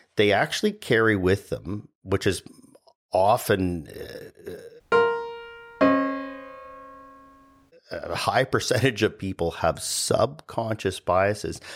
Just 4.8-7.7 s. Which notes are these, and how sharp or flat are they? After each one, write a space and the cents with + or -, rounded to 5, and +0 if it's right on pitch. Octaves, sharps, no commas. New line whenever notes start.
A#4 +0 C6 +0
C#4 -30 C5 -15 D#5 +0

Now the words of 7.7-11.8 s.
a high percentage of people have subconscious biases,